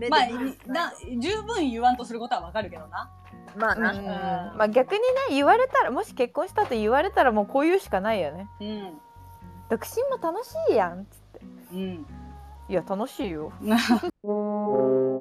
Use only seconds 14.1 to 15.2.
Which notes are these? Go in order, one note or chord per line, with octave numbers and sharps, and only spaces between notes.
G#3
C3